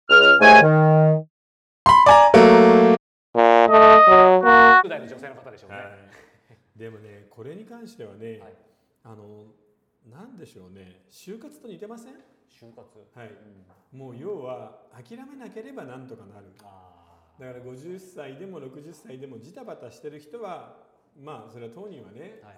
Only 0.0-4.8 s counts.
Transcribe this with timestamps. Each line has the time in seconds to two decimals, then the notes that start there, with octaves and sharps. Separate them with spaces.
0.09 C#2 F6
0.40 D#2 G#2 A3 G#5
0.62 D#3
1.86 B5 C6
2.06 D5 G#5 A#5
2.34 F#3 A3 A#3
3.35 A#2
3.69 A3 D#5
4.08 F#3
4.43 A#3 F#4